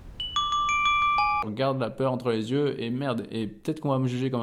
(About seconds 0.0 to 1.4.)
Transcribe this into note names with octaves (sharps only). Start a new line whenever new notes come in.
F#7
D6
D6
D7
D6
D6
G#5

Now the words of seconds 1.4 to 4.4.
regarde la peur entre les yeux et merde, et peut-être qu'on va me juger comme